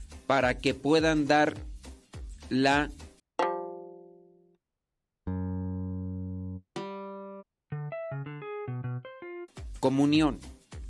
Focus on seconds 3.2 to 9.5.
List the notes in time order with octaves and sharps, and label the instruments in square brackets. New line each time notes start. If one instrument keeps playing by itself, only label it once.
[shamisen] F3 G3
[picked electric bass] F#2
[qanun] G3
[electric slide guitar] D3
E5
C#3
D3
G#4
B2
B2
C5
F4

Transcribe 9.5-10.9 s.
comunión.